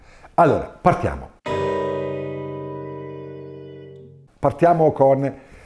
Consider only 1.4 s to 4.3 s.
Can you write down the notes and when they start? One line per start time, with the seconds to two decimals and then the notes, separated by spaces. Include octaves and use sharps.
1.46 F#2 C#3 G3 D#4 B4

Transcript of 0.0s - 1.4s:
Allora, partiamo.